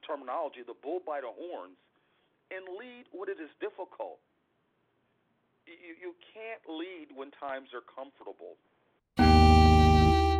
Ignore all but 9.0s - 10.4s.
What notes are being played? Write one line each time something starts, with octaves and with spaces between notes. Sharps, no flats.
G#1 D#2 A#3 B3 G4
E4